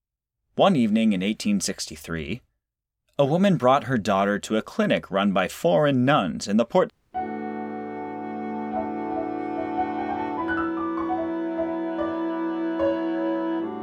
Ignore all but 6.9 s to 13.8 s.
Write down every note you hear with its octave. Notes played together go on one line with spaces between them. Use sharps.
A2 E3 A3 D4 F#4 F#5
F#5
E5
F#5
E5
E5
F#5
G5
G5
A5
F#3 B3 E4 B5
F#6
E6
D6
C#6
F#5
E5
E5
D5
C#5
A2 G3 D4 F#4